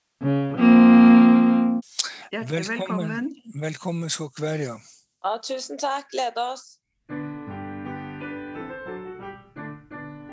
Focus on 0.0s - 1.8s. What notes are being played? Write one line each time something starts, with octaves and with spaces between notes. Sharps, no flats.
C#3
F3 A#3 C4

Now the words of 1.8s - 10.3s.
Hjertelig Velkommen. velkommen. Velkommen skal dere være. ja. Ja, tusen takk. Gleder oss.